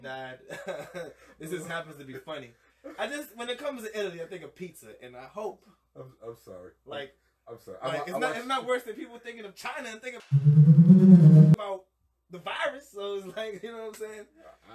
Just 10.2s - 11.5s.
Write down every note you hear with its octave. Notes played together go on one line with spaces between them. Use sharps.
C#3
D3
D#3
E3
F3
F#3
F#3
F3
D#3
D#3